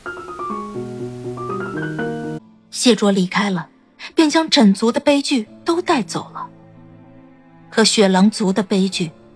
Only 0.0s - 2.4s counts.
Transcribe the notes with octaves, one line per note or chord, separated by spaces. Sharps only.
F6
E6
D#6
D6
G#3 C#6
B2
B2
B2
D6
G3 D#6
F6
E6
D#3 G6
F#6
A#3 F#6
D#3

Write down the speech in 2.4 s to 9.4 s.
谢卓离开了，便将整族的悲剧都带走了。可雪狼族的悲剧，